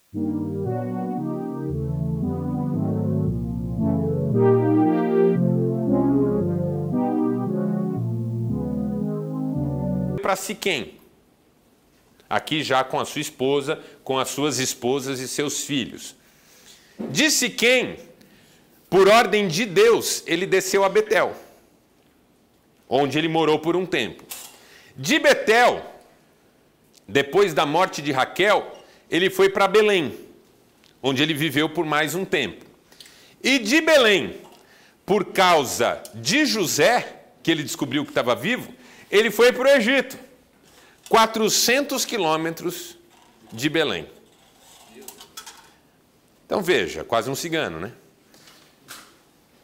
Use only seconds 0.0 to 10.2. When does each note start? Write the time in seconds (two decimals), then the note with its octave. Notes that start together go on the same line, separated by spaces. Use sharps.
0.12 G2 D#3 G3 A#3
0.64 A#2 F#3 B3 D4 F#4
1.16 C#3 F3 A#3 D#4 G4
1.68 D#2 C#3 E3 A3
2.21 F2 D3 G3 B3
2.73 G#2 D#3 F#3 A3 C4
3.25 C2 A#2 F3
3.77 F#2 C#3 E3 A3
4.30 A#2 G3 A#3 D#4 G4
4.83 F3 A#3 D#4 G4
5.34 C3 F3 A3
5.86 C2 C3 F3 G#3 C#4
6.39 G2 D3 F3
6.91 B2 G3 B3 D#4 G4
7.43 D3 F3 G#3 C#4 F#4
7.96 A#2 F3 A3
8.47 D#2 C#3 F3 G#3 B3
9.00 D#3 G#3 C4
9.51 D#2 C#3 F#3 B3 D4